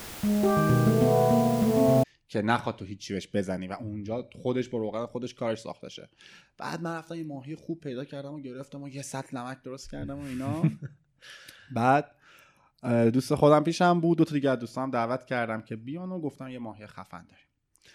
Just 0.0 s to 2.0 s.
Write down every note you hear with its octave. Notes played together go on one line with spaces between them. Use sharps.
G#3
G4
D#3
B2
A3
B3
A#3
A3
C4
C3